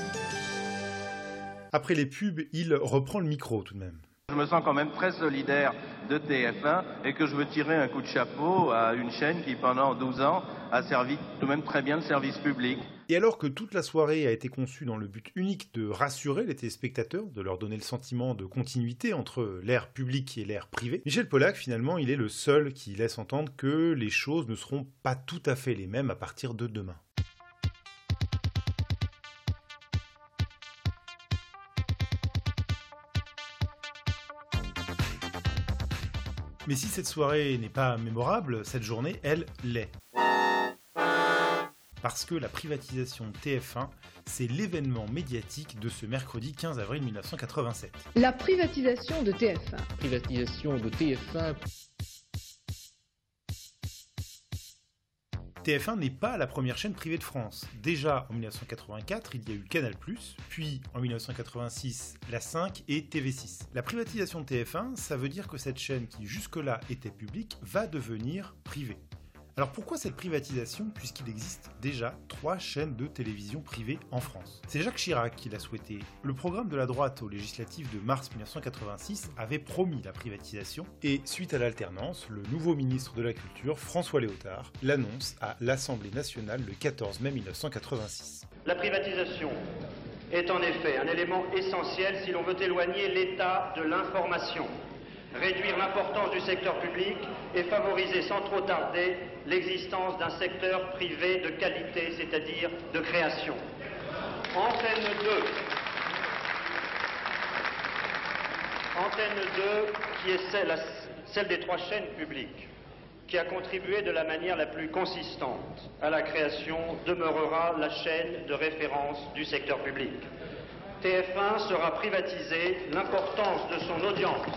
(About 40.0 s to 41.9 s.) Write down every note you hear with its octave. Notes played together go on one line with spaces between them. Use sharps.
F#2 B2 G#3 A5 A#5
D3 E3 F3 G#3 D4 G#4